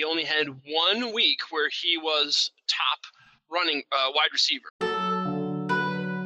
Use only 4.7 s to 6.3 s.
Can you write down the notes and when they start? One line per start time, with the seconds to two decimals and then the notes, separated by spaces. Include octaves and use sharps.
4.81 F#3 A4
5.25 D3
5.69 F#3 B4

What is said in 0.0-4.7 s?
only had one week where he was top running uh, wide receiver.